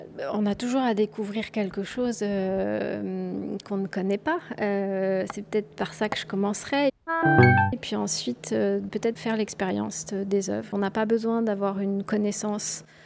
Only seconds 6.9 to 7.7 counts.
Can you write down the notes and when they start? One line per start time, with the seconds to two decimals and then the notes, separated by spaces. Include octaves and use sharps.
7.08 E4
7.23 D3 E4 G5
7.38 G2 B2 G#6 C#7
7.57 A5